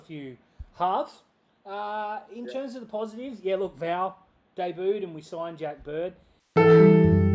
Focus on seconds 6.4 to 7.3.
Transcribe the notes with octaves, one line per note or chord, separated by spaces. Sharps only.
E3 A4
G3
F#2